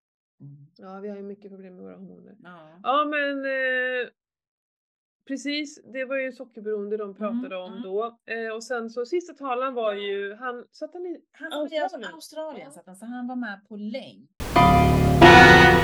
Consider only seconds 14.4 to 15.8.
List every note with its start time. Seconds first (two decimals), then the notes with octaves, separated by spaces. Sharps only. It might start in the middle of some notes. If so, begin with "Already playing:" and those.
14.56 D1 D5 D#5 F5 B5
15.21 F2 B3 F#4 A4 A#4 F5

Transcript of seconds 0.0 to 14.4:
Mm. Ja, vi har ju mycket problem med våra hormoner. Ja. Ja, men eh, precis. Det var ju sockerberoende de pratade Mm, om mm. då. Eh, och sen så sista talaren var ju, han satt han i Han var i Australien? Australien, Ja. så, att han, så han var med på länk.